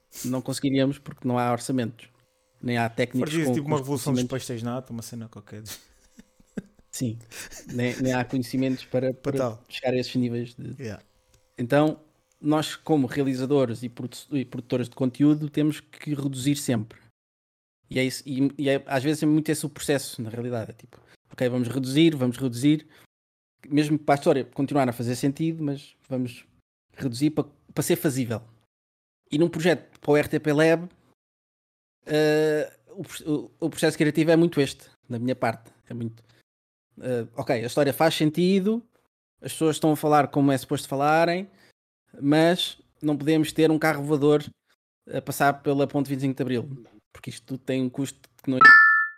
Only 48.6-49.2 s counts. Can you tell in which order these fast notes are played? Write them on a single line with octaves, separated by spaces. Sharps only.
E6 A6 F6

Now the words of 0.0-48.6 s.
não conseguiríamos porque não há orçamentos. Nem há técnicos. Parecia com- tipo uma revolução dos pastéis nata, uma cena qualquer. Sim, nem, nem há conhecimentos para, para chegar a esses níveis de. Yeah. Então, nós, como realizadores e e produtores de conteúdo, temos que reduzir sempre. E, é isso, e, e é, às vezes é muito esse o processo, na realidade. É tipo, ok, vamos reduzir, vamos reduzir, mesmo para a história continuar a fazer sentido, mas vamos reduzir para, para ser fazível. E num projeto para o RTP Lab, uh, o, o, processo criativo é muito este, da minha parte. É muito. Uh, ok, a história faz sentido, as pessoas estão a falar como é suposto falarem, mas não podemos ter um carro voador a passar pela ponte 25 de Abril, porque isto tudo tem um custo que não